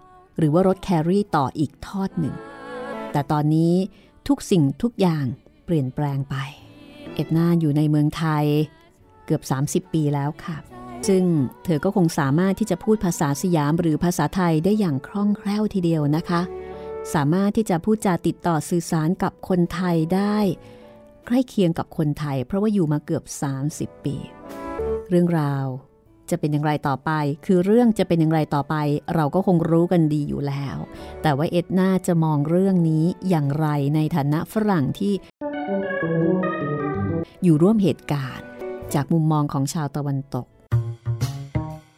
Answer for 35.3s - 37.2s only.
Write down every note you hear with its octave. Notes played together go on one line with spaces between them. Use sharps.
D4
F#5
G3
C#5
E3
F#3
D#5
D3
G4
G2
E3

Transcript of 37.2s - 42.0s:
อยู่ร่วมเหตุการณ์จากมุมมองของชาวตะวันตก